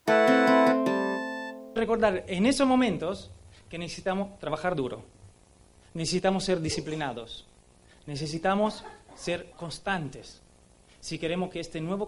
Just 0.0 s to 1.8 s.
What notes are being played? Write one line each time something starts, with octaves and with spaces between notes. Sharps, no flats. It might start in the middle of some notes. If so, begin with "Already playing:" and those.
A3 E4 B4 F#5 A5
C4
C4
C4
G3 A5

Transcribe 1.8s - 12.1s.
recordar en esos momentos que necesitamos trabajar duro, necesitamos ser disciplinados, necesitamos ser constantes si queremos que este nuevo